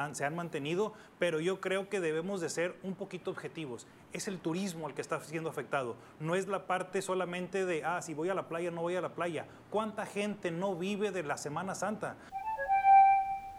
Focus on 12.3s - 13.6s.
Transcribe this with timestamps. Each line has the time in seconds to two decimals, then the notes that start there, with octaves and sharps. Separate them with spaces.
12.33 G5
12.44 A5
12.56 C#5
12.68 G5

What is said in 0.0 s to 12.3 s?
han mantenido, pero yo creo que debemos de ser un poquito objetivos. Es el turismo el que está siendo afectado, no es la parte solamente de, ah, si voy a la playa, no voy a la playa. ¿Cuánta gente no vive de la Semana Santa?